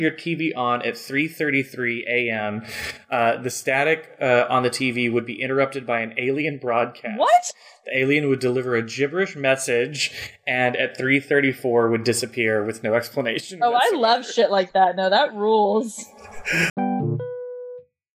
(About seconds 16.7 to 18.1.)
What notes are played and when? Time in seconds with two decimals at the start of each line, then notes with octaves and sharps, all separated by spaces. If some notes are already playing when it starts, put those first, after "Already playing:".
16.77 G3 B3 G5
17.00 A#2 D3
17.20 B4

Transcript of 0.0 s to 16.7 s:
your tv on at 3.33 a.m uh, the static uh, on the tv would be interrupted by an alien broadcast What? The alien would deliver a gibberish message, and at 3:34 would disappear with no explanation. Oh, I love shit like that. No, that rules.